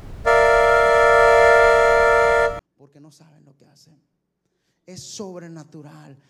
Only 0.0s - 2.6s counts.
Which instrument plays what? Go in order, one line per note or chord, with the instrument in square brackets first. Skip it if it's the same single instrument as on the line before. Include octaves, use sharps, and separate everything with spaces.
[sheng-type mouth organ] A#4 D5 E5 F5